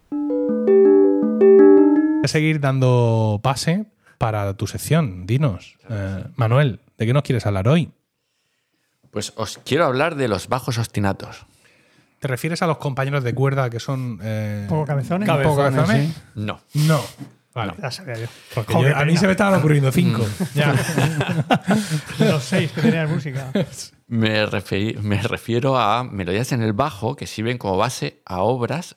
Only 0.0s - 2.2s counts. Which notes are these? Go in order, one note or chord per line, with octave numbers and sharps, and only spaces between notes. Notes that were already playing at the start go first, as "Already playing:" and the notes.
D4
B4
A3
G4
D4
B4
A3
G4
D4
D#4
D#4